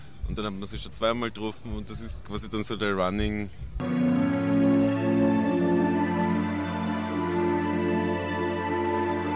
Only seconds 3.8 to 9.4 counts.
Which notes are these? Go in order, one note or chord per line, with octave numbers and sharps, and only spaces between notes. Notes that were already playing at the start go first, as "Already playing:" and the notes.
Already playing: F#2 D3 F3 B3 C#5
A2 F3 A3 C#4
A5
F#2 F3 A3 D4
B5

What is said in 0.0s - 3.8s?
Und dann haben wir sich schon zweimal getroffen und das ist quasi dann so der Running